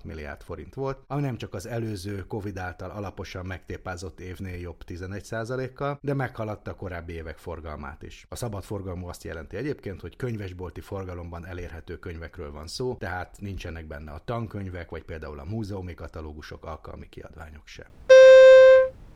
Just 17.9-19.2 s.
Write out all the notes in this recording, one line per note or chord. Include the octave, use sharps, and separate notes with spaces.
C5